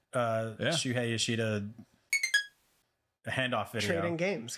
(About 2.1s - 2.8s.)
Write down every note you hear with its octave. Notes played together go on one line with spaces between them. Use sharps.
C#7
C7
G#6